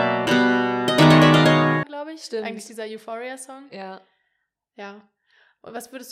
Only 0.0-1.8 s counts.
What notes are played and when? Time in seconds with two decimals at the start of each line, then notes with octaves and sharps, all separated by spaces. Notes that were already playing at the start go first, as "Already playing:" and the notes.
Already playing: B2 F#3 A#3 D5 E5
0.27 B2 G3 B3
0.88 D#5
0.98 D#3 G#3 B3 D5 E5
1.10 C#5 D#5
1.21 D5 E5
1.34 D#5 F5
1.46 C#5 D#5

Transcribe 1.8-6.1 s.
glaube ich. Stimmt. Eigentlich dieser Euphoria-Song. Ja. Ja. Und was würdest